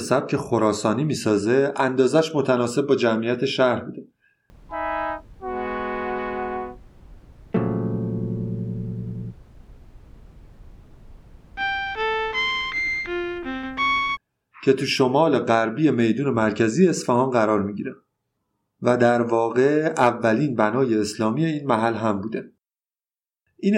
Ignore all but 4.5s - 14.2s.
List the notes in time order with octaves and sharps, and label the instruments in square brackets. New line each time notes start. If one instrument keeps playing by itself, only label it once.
[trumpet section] D#4 E5 G#5 B5
G#3 B3 F#4
[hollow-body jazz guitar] A#2 C#3 F3 F#3 A3
[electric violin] G5
A4
C6
C7
F4
C4
C#6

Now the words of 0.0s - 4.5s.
سبک خراسانی می‌سازه اندازش متناسب با جمعیت شهر بوده